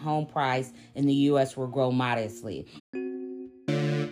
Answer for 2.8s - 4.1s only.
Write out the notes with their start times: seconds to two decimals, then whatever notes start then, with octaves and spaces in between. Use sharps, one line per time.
2.94 C4 F#4
3.68 D3 A3 F4 C#5